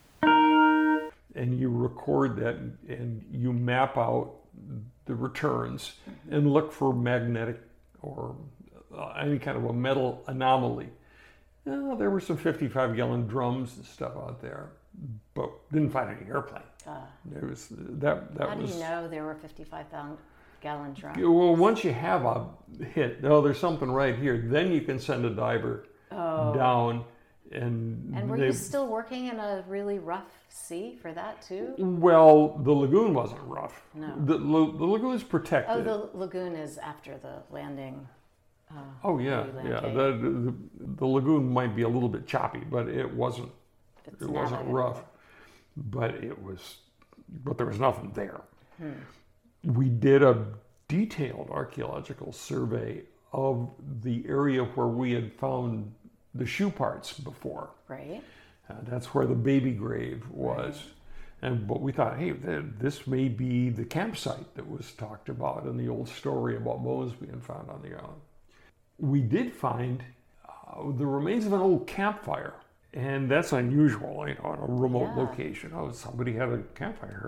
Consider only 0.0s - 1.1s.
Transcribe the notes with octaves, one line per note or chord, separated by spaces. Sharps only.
D#4 A#4